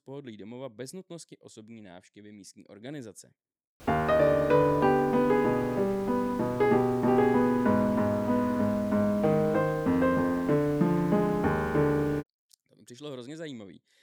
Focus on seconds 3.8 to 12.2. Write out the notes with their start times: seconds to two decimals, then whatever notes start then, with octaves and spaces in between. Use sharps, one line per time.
3.87 D#2 F5
4.09 D#5
4.19 D3 D5
4.50 D3 B4
4.82 B3 G4
5.13 B3
5.30 G#4
5.45 B2
5.77 G3
6.08 B3
6.39 B2
6.60 G#4
6.71 B2 G4
7.03 B2 G4
7.18 G#4
7.34 B3
7.65 G#2 B4
7.97 G#2
8.28 B3
8.59 G#2
8.92 G#2
9.23 D#3
9.54 D#3 C5
9.86 F2
10.02 C5
10.17 F2
10.49 D3
10.81 F3
11.12 G#3
11.44 D#2
11.75 D3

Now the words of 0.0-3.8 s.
pohodlí domova bez nutnosti osobní návštěvy místní organizace.